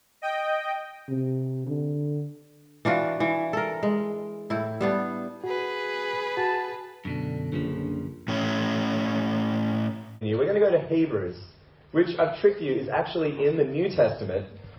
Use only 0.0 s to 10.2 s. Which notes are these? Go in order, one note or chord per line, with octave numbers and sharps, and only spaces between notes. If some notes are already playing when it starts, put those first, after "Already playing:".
D#5 G5
C3
D3
E3 D4 F4 F#4
E3
A4 A#4
G#3
A2 E4
G3 B3 D4
F#4 G#4 B4
F#4 A5
F#2 B2 D3 D4
A#1 F#2 C#3 F3
A2 C#4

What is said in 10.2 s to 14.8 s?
in you. We're going to go to Hebrews which I've tricked you is actually in the New Testament,